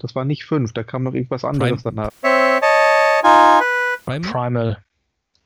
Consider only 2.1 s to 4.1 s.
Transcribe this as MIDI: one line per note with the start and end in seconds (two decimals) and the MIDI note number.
2.24 2.58 60
2.24 2.58 73
2.24 2.58 76
2.62 3.20 73
2.62 3.20 75
2.62 3.20 81
3.24 3.59 63
3.24 3.59 65
3.24 3.59 80
3.60 3.94 71